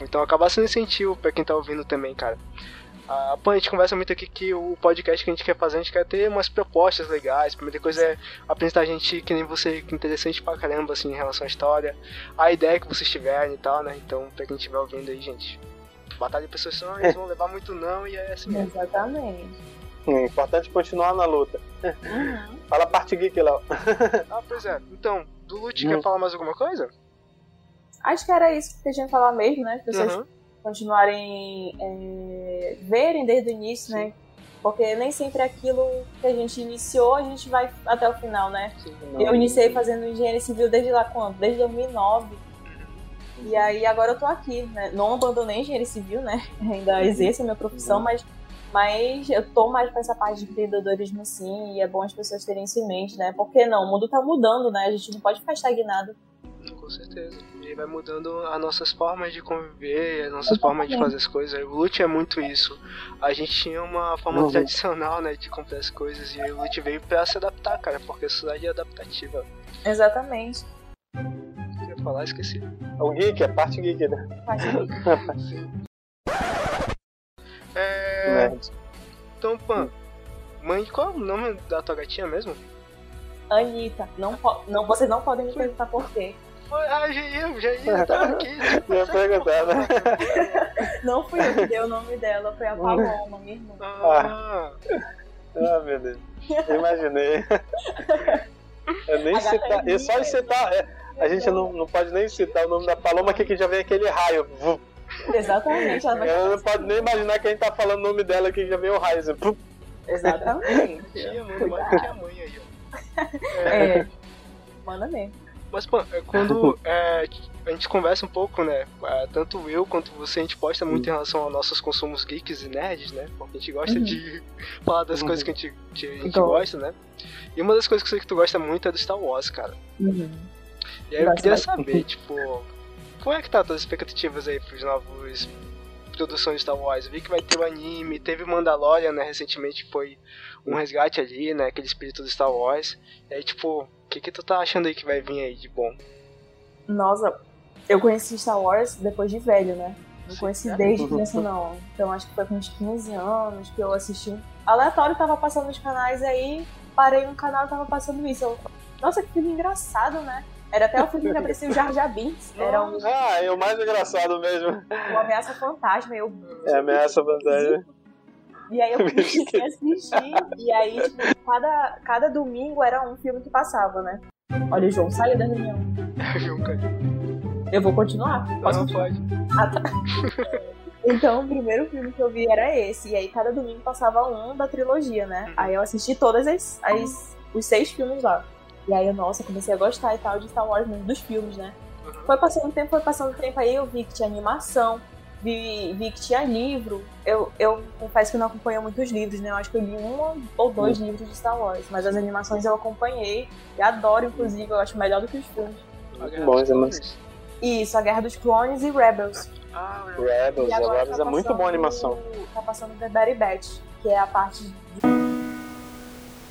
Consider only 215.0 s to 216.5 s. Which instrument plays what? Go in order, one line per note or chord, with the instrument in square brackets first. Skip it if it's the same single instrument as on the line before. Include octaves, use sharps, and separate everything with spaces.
[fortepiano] B3 D#4